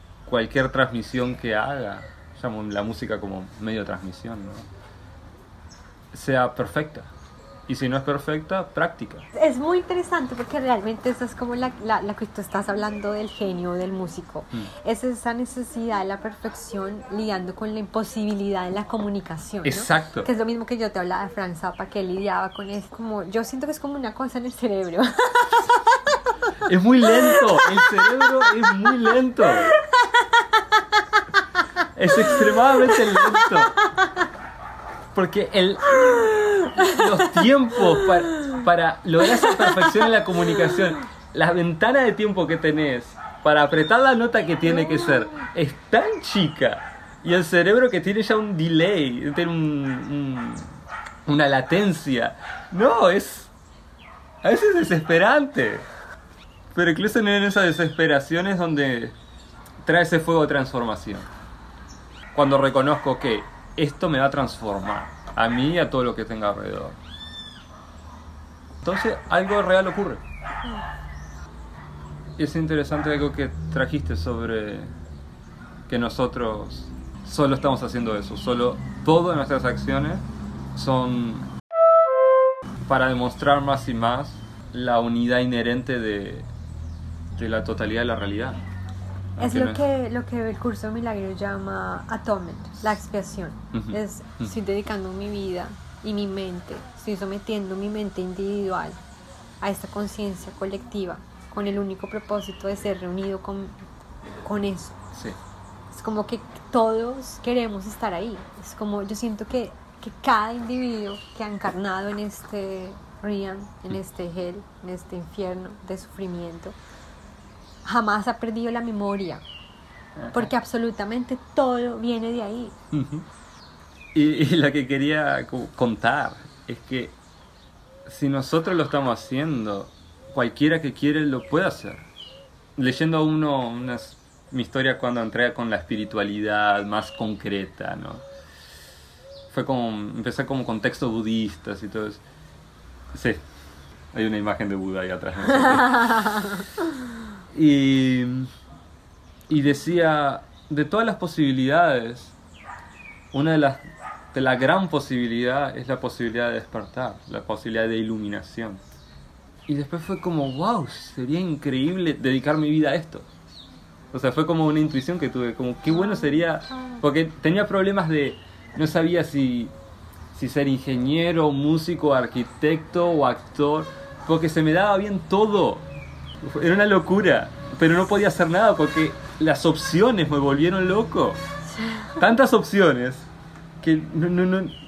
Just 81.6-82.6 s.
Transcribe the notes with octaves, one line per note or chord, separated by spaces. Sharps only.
E5
C5